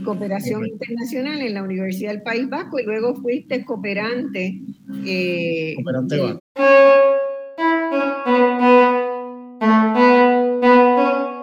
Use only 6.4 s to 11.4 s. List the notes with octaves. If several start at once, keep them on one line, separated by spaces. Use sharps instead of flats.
C#4
E4
C#4
B3
B3
A3
B3
B3
C#4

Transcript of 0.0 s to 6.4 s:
cooperación internacional en la Universidad del País Vasco y luego fuiste cooperante, eh, del